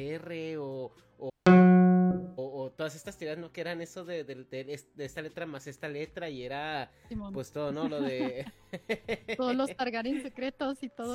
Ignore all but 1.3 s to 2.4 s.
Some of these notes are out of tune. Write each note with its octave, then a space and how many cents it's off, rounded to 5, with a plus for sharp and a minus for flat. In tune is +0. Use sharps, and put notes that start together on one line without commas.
F#3 -30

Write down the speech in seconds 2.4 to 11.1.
todas estas teorías, ¿no? Que eran eso de, esta letra más esta letra y era pues todo, ¿no? Lo de... todos los Targaryen secretos y todo.